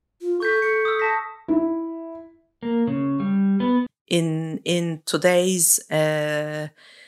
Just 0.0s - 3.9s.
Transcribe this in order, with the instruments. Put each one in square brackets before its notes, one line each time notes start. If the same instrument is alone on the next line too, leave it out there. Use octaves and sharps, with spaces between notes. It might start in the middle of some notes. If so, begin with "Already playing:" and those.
[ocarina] F4
[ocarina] A4 [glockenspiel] C#6 G6 B6
[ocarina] A4 [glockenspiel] C#7
[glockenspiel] D#6 E6
A5 A#6 B6
[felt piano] E4
[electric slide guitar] A#3
C#3
G3
B3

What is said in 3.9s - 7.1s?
in in today's uh,